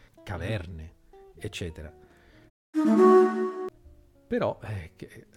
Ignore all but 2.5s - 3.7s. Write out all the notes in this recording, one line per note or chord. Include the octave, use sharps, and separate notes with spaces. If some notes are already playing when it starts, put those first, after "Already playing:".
D#4
A3
F#4